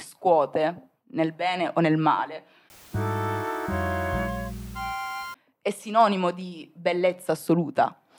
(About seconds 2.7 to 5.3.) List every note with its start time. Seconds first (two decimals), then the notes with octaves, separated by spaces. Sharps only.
2.94 G#2 G3 D#4 E4 F#4 A4 D6
3.68 F2 G3 C#5 F5 C6
4.12 A#1 F#3 G#3
4.76 G5 C6 F6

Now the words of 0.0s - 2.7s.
scuote nel bene o nel male,